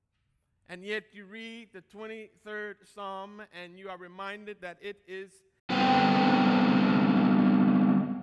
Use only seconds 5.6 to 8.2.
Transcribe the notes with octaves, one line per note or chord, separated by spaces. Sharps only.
G3 B3 C4 A4 B4 G5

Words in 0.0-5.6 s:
And yet you read the 23rd Psalm and you are reminded that it is